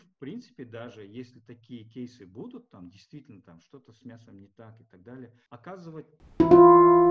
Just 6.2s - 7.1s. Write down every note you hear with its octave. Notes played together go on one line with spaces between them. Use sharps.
E4
F4